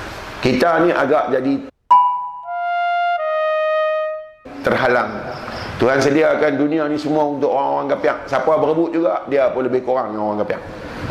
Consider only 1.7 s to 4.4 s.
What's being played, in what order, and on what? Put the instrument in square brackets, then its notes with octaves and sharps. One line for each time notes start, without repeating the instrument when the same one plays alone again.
[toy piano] G#5 B5
[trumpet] F5
D#5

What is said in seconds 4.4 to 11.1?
terhalang. Tuhan sediakan dunia ni semua untuk orang-orang kapiak. Siapa berebut juga, dia pun lebih kurang dengan orang kapiak.